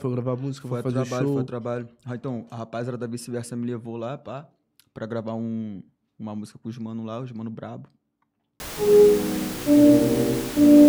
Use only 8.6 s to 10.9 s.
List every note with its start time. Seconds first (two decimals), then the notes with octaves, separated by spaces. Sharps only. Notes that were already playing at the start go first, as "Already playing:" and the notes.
8.77 G#2 D#3 F#3 B3 G#4
9.66 C2 B2 G3 A#3 C#4 D4
10.55 A#2 G3 B3 D4